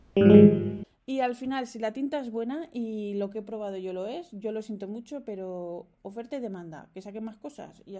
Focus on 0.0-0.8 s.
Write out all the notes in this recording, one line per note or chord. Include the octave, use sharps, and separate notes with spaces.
G#2 D#3 F3 G3 G#3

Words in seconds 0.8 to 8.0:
y al final, si la tinta es buena y lo que he probado yo lo es, yo lo siento mucho, pero oferta y demanda, que saque más cosas y ya